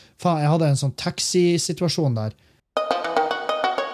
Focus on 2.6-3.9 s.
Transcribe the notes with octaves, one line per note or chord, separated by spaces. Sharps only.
D#5
F3
E3
D#3
F#4
D#5
F#4
C#5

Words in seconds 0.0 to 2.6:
faen, jeg hadde en sånn taxisituasjon der.